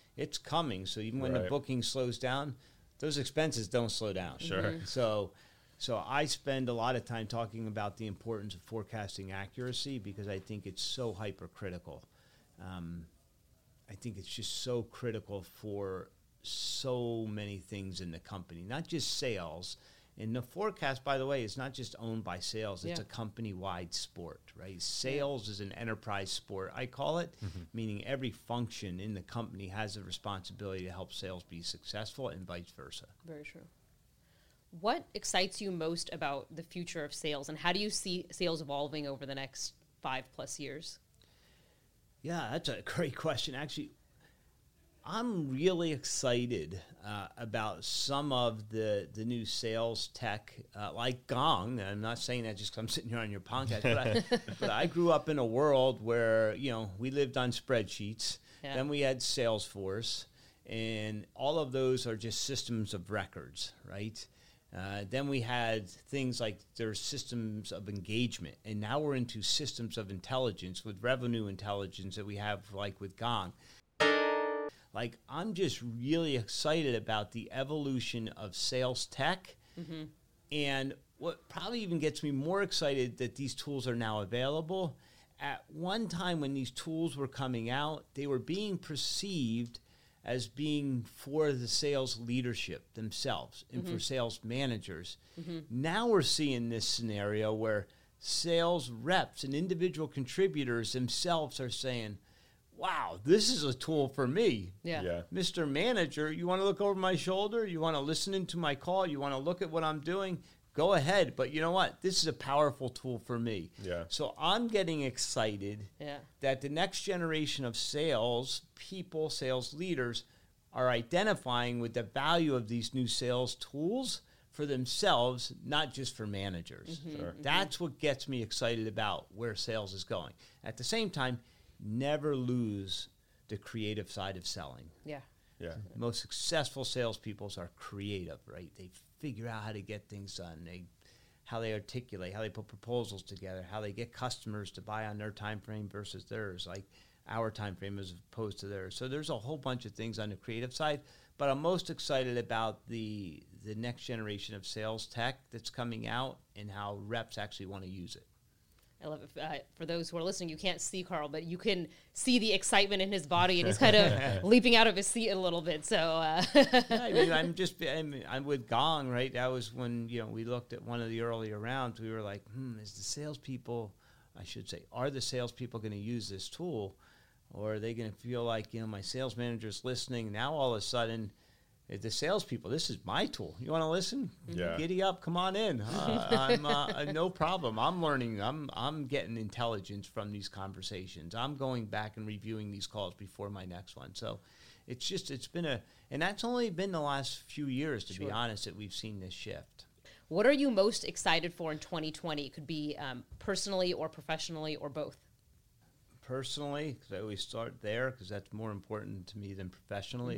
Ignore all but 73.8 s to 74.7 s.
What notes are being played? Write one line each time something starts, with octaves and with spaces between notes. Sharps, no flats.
D4 D#4 A4 A#4 D#5 G#5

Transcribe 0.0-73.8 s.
it's coming. So even when right. the booking slows down, those expenses don't slow down. Sure. Mm-hmm. So so I spend a lot of time talking about the importance of forecasting accuracy because I think it's so hypercritical. Um, I think it's just so critical for so many things in the company, not just sales and the forecast, by the way, is not just owned by sales, it's yeah. a company wide sport, right? Sales yeah. is an enterprise sport, I call it, mm-hmm. meaning every function in the company has a responsibility to help sales be successful and vice versa. Very true. What excites you most about the future of sales, and how do you see sales evolving over the next five plus years? Yeah, that's a great question. Actually, I'm really excited uh, about some of the, the new sales tech, uh, like Gong. I'm not saying that just because I'm sitting here on your podcast, but I, but I grew up in a world where you know we lived on spreadsheets. Yeah. Then we had Salesforce, and all of those are just systems of records, right? Uh, then we had things like there's systems of engagement, and now we're into systems of intelligence with revenue intelligence that we have like with Gong.